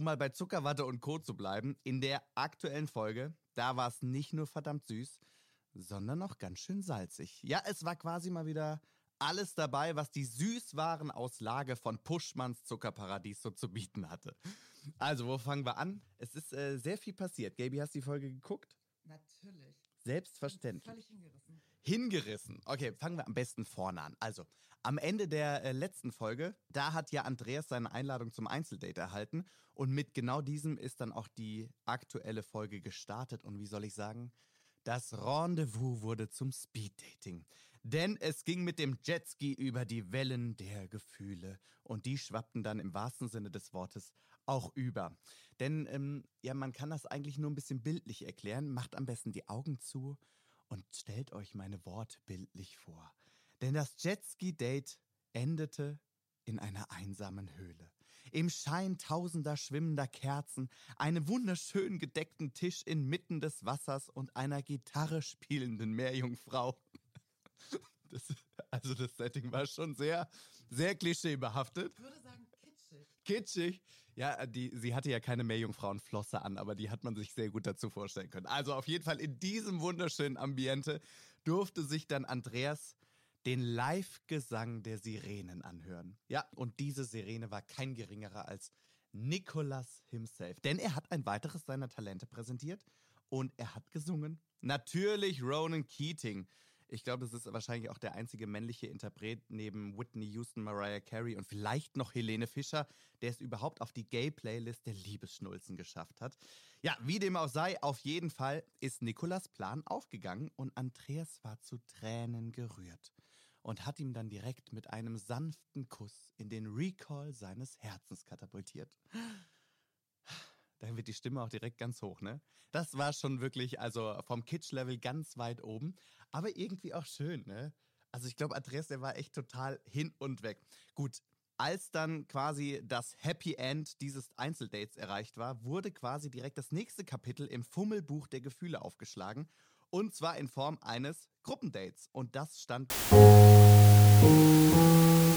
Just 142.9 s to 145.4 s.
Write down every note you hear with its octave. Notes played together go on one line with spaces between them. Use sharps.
G#2
D#3
E3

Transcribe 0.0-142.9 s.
mal bei Zuckerwatte und Co. zu bleiben, in der aktuellen Folge, da war es nicht nur verdammt süß, sondern auch ganz schön salzig. Ja, es war quasi mal wieder alles dabei, was die Süßwarenauslage von Puschmanns Zuckerparadies so zu bieten hatte. Also, wo fangen wir an? Es ist äh, sehr viel passiert. Gaby, hast du die Folge geguckt? Natürlich. Selbstverständlich. Völlig hingerissen. Hingerissen. Okay, fangen wir am besten vorne an. Also, am Ende der äh, letzten Folge, da hat ja Andreas seine Einladung zum Einzeldate erhalten. Und mit genau diesem ist dann auch die aktuelle Folge gestartet. Und wie soll ich sagen? Das Rendezvous wurde zum Speeddating. Denn es ging mit dem Jetski über die Wellen der Gefühle. Und die schwappten dann im wahrsten Sinne des Wortes auch über. Denn, ähm, ja, man kann das eigentlich nur ein bisschen bildlich erklären. Macht am besten die Augen zu und stellt euch meine Worte bildlich vor. Denn das Jetski-Date endete in einer einsamen Höhle. Im Schein tausender schwimmender Kerzen, einem wunderschön gedeckten Tisch inmitten des Wassers und einer Gitarre spielenden Meerjungfrau. Das, also das Setting war schon sehr, sehr klischeebehaftet. Ich würde sagen, kitschig. Kitschig. Ja, die, sie hatte ja keine Meerjungfrauenflosse an, aber die hat man sich sehr gut dazu vorstellen können. Also auf jeden Fall in diesem wunderschönen Ambiente durfte sich dann Andreas den Live-Gesang der Sirenen anhören. Ja, und diese Sirene war kein geringerer als Nicholas himself. Denn er hat ein weiteres seiner Talente präsentiert und er hat gesungen. Natürlich Ronan Keating. Ich glaube, das ist wahrscheinlich auch der einzige männliche Interpret neben Whitney Houston, Mariah Carey und vielleicht noch Helene Fischer, der es überhaupt auf die Gay-Playlist der Liebesschnulzen geschafft hat. Ja, wie dem auch sei, auf jeden Fall ist Nikolas Plan aufgegangen und Andreas war zu Tränen gerührt und hat ihm dann direkt mit einem sanften Kuss in den Recall seines Herzens katapultiert. Da wird die Stimme auch direkt ganz hoch, ne? Das war schon wirklich, also vom Kitsch-Level ganz weit oben, aber irgendwie auch schön, ne? Also ich glaube, Andreas, der war echt total hin und weg. Gut, als dann quasi das Happy End dieses Einzeldates erreicht war, wurde quasi direkt das nächste Kapitel im Fummelbuch der Gefühle aufgeschlagen. Und zwar in Form eines Gruppendates. Und das stand